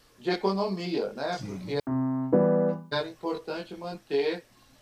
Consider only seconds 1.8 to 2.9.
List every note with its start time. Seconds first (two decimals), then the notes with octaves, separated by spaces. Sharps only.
1.87 C3
2.33 E3 G3 B3